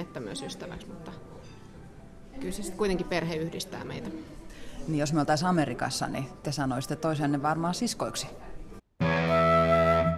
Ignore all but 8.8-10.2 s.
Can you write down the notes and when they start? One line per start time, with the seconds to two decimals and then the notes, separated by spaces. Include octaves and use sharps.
9.01 E2 C#5
9.29 E5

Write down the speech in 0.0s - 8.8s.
että myös ystäväksi, mutta kyllä se kuitenkin perhe yhdistää meitä. Niin jos me oltaisiin Amerikassa, niin te sanoisitte toisenne varmaan siskoiksi.